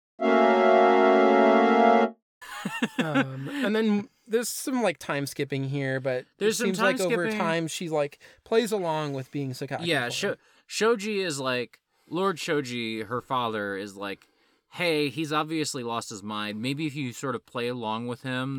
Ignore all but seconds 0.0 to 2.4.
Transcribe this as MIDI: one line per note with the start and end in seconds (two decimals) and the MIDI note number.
0.21 2.04 57
0.21 2.04 58
0.21 2.04 61
0.21 2.04 66
0.21 2.04 76
0.21 2.04 77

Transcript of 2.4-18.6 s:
Um, and then there's some like time skipping here, but There's it some seems time like over time she like plays along with being Sakaki. yeah. Sho- shoji is like lord shoji her father is like hey he's obviously lost his mind maybe if you sort of play along with him